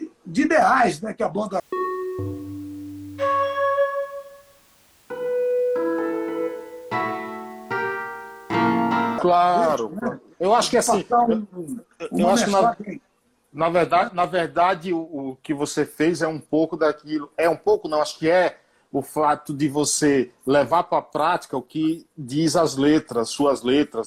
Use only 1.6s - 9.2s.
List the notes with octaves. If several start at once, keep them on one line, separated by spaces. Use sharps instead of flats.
F#4
G2
C#5
C#6
B4
E4
A4
B4
A3 E4 F#4 E5
G4 A#4
A2 C#3 F3 A#3
C4 D4 E4 A#4